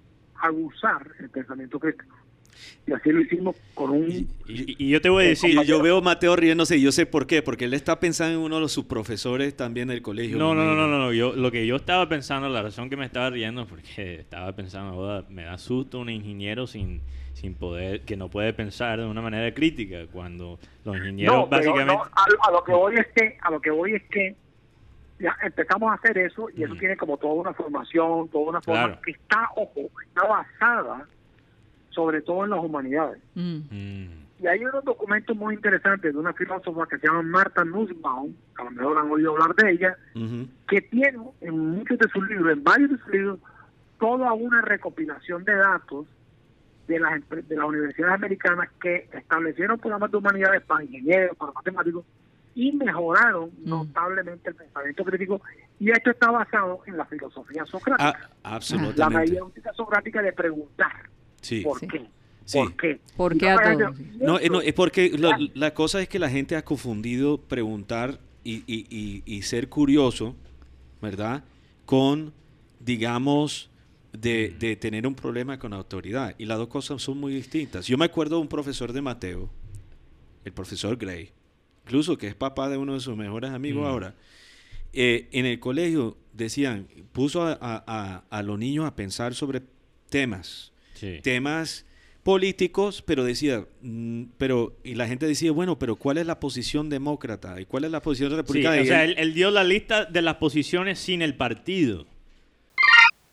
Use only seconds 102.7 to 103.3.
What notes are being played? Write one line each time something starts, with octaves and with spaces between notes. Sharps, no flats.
A#5 C6 D6 D#6 F6